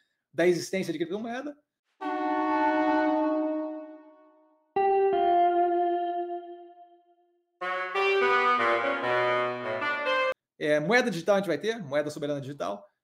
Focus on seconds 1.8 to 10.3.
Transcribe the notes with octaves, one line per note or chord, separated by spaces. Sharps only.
D4 D#4 F#4 A5
G4
F4
F#3
G4
B3
A#2
C#4
B2
A2
D4
C5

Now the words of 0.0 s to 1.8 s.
da existência de criptomoeda.